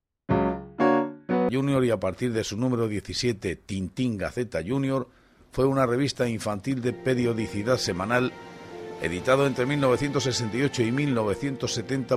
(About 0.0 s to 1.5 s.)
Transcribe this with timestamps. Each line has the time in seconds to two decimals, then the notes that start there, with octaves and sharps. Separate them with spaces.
0.29 C#2 C#3 F#3
0.78 D3 A#3 D4 F#4 C#5
1.29 F#3 B3 F#4 B4